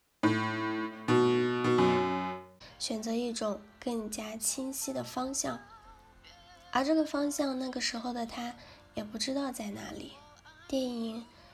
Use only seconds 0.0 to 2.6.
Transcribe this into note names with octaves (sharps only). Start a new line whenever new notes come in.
A2
B2
B2
F#2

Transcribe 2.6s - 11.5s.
选择一种更加清晰的方向，而这个方向，那个时候的她也不知道在哪里。电影